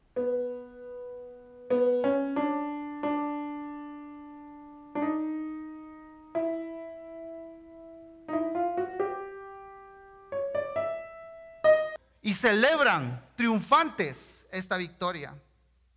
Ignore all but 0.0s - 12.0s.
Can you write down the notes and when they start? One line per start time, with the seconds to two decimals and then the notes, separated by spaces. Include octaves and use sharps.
0.16 B3
1.70 B3
2.04 C#4
2.36 D4
3.03 D4
4.95 D4
5.02 D#4
6.35 E4
8.28 D#4
8.33 E4
8.55 F4
8.77 F#4
9.00 G4
10.32 C#5
10.55 D5
10.76 E5
11.64 D#5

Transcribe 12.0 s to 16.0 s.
y celebran triunfantes esta victoria.